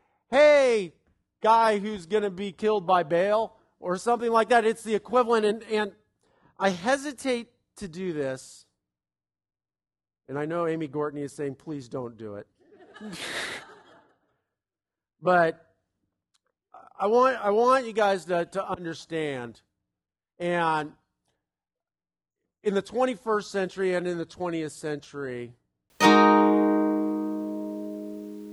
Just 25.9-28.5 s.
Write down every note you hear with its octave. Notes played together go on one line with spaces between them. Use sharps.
G#3 D#4 F#4 A#4 D#5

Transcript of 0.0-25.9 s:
"Hey, guy who's going to be killed by Baal." Or something like that. It's the equivalent, and, and I hesitate to do this, and I know Amy Gortney is saying, please don't do it. but I want, I want you guys to, to understand, and in the 21st century and in the 20th century,